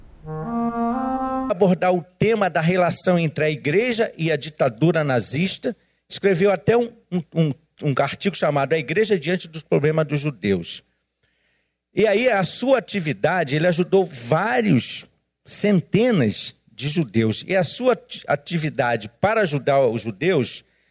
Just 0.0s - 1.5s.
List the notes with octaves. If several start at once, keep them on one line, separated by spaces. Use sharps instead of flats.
D#3
A#3
A#3
C4
C4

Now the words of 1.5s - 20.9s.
abordar o tema da relação entre a igreja e a ditadura nazista, escreveu até um, um, um artigo chamado A Igreja Diante dos Problemas dos Judeus. E aí, a sua atividade, ele ajudou vários, centenas de judeus. E a sua atividade para ajudar os judeus